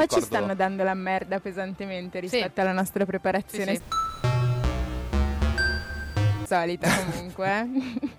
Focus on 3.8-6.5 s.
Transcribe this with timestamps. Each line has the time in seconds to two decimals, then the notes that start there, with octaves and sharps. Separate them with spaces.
3.92 E6
4.24 B2
4.64 B1
5.13 C#2
5.42 D2
5.58 G6
6.17 G#2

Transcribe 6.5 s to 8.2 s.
solita comunque. eh.